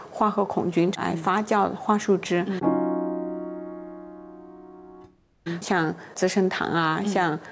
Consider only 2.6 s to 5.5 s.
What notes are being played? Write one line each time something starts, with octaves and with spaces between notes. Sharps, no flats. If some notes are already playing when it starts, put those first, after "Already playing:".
F#3 C#4 D#4 F4